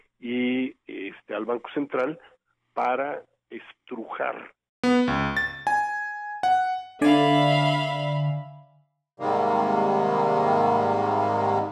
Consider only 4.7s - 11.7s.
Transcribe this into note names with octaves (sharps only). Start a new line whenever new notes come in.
B3
C#2
A6
G#5
F#5
D3 D5 E5 F5 G#5 B5
G#2 C3 D#3 G3 A#3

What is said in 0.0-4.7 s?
y este, al Banco Central para estrujar